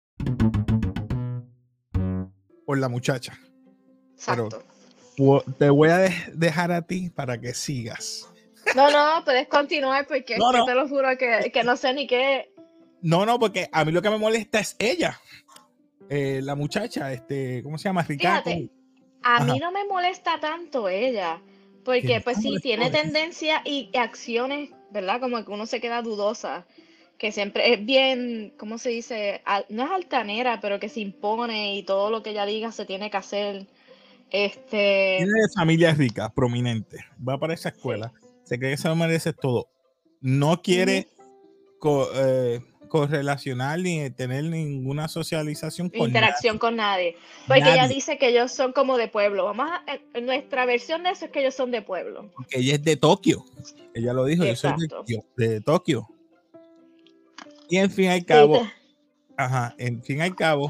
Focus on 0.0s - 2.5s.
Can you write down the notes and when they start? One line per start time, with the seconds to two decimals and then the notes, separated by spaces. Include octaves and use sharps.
0.20 C#3
0.26 B2
0.40 A2
0.54 G#2
0.68 A2
0.83 F#2
0.96 G#2
1.10 B2
1.94 F#2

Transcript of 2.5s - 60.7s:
por la muchacha. Pero te voy a dejar a ti para que sigas. No, no, puedes continuar porque te lo juro que, no sé ni qué. No, no, porque a mí lo que me molesta es ella. Eh, la muchacha, este, ¿cómo se llama? Ricardo. a mí no me molesta tanto ella, porque pues sí, tiene tendencia y acciones, ¿verdad? Como que uno se queda dudosa, que siempre es bien, ¿cómo se dice? no es altanera, pero que se impone y todo lo que ella diga se tiene que hacer. Este... Tiene de familia rica, prominente. Va para esa escuela. Se cree que se lo merece todo. No quiere eh, correlacionar ni tener ninguna socialización con Interacción con nadie. Porque ella dice que ellos son como de pueblo. Vamos a, nuestra versión de eso es que ellos son de pueblo. Porque ella es de Tokio. Ella lo dijo, yo soy de, Tokio. Y en fin al cabo. Ajá, en fin al cabo.